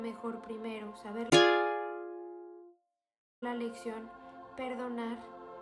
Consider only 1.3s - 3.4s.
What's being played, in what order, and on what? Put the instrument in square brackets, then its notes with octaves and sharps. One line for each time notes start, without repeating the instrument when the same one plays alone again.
[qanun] F4 G#4 D5 G#5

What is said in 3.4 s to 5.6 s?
la lección, perdonar,